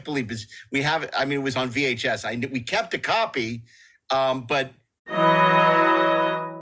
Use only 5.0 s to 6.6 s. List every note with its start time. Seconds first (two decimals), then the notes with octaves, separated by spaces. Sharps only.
5.12 E3 F#3 D#5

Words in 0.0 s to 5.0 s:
believe this. We have. I mean, it was on VHS. I, we kept a copy, um, but